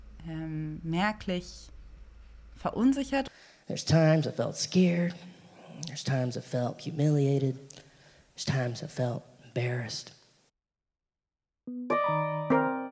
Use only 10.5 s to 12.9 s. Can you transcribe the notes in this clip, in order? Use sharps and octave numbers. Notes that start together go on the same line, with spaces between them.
B3
D5 D#5
D#3 A#5 B5
C4 A#4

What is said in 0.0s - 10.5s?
ähm, merklich verunsichert. There's times I felt scared. There's times I felt humiliated. There's times I felt embarrassed.